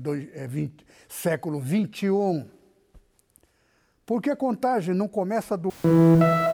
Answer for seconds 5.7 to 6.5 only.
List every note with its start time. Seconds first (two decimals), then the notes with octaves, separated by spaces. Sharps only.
5.84 E3
6.21 E5